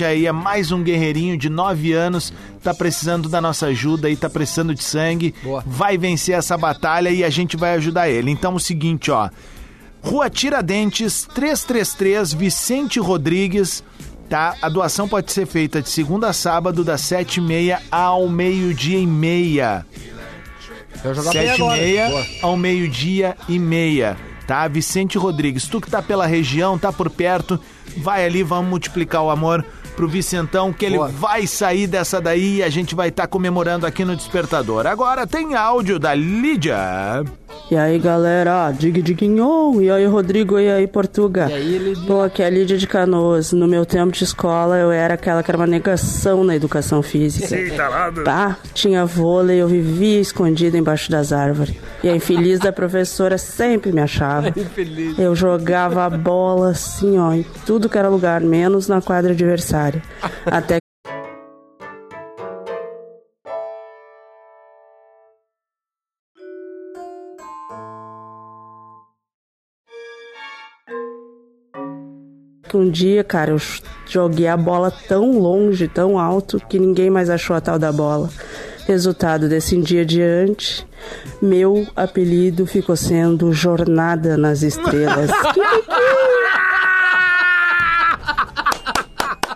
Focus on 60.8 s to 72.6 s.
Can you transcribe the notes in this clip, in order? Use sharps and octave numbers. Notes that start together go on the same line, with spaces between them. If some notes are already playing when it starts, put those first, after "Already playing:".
A3 C#4 E4 B4 C#5 D5
D#4
G3 D4 A4
E4 A4
E3 F#3 G3 A#3
F3 A3 A#3 C5 D5 D#5
A4 D5 E5 G5 B5
E4 F#4 D5
F4
D#4 A5 C6
A2
A#4 D6 G#6
A5 A#5 C#6 D6 F6 G#6
B3 A#4 B4 C6
D#3 C#4 G#4 F#5